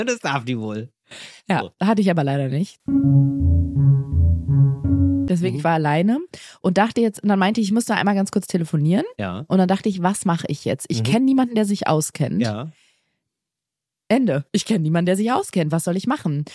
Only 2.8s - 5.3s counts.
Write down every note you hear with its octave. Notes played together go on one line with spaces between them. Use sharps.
C#4
C#3
E2
C#3
E2
C#3
F#2 C#4